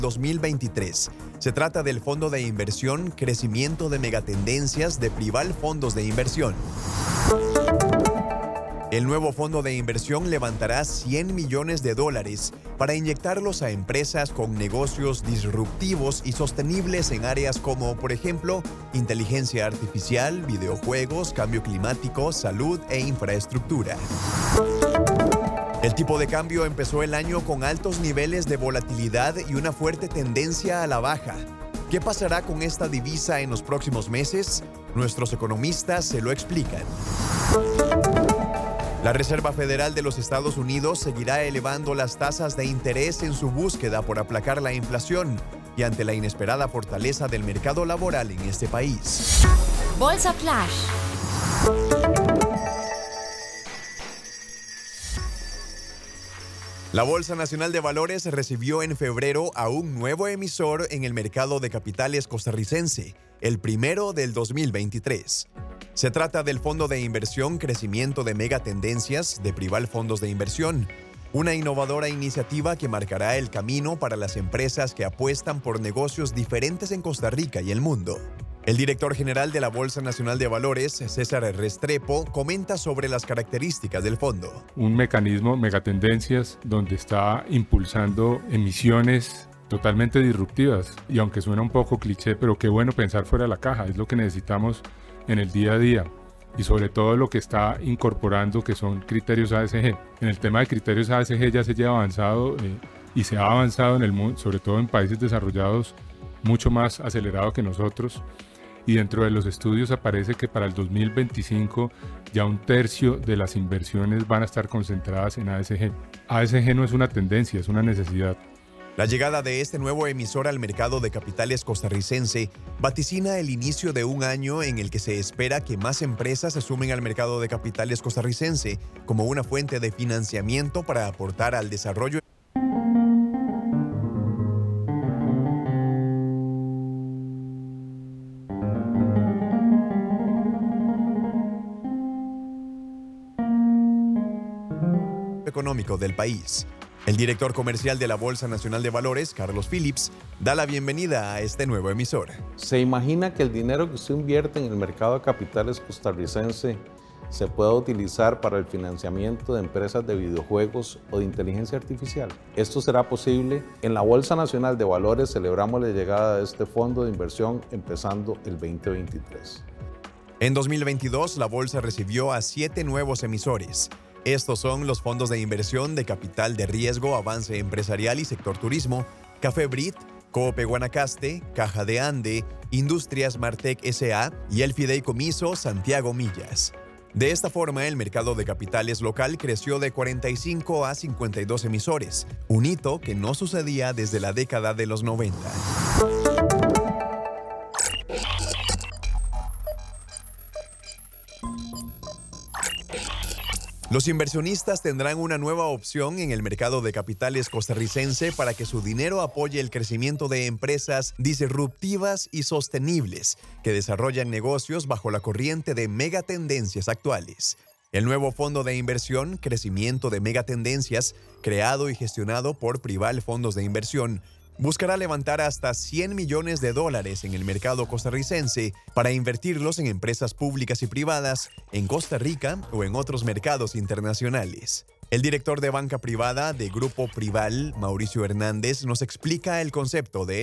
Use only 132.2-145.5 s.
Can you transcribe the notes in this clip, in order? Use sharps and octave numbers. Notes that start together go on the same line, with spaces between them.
C4
G#3
A#3
A#3
C4
G#3
A#3
D3
G#2
A#2
G#2
A#2
G#2
D3
C3
A#2
D3
C3
D3
C3
G2
G#2
A#2
G2
G#2
G#3
G3
G#3
A#3
G#3
G3
G#3
A#3
G#3
A#3
G#3
A#3
G#3
A#3
G#3
A#3
G#3
A#3
G#3
A#3
G#3
C4
A#3
G#3
D#3
F3
G3